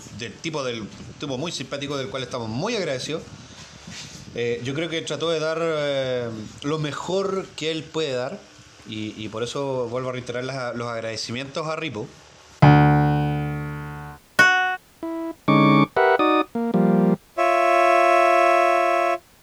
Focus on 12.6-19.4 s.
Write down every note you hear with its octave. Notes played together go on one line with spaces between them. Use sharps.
D2
F#4
E4
D3 G#3 C#4 D#4 C#6 D6
G4 A#4 B4 E5 F#5
D#4 F#4 D5 D#6
A#3
F3 G3 A#3
F4 C#5 E5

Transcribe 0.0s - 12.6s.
del tipo del tipo muy simpático del cual estamos muy agradecidos. Eh, yo creo que trató de dar eh, lo mejor que él puede dar y, por eso vuelvo a reiterar los agradecimientos a Ripo,